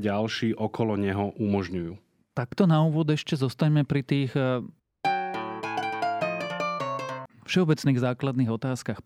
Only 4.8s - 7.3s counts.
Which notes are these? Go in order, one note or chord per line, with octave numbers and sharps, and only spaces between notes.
F#3 G5
A2
A2 G#5
F#5
G5
A2
F5
F3 D#5
D5
F3
D5
C3 C#5
C5
C3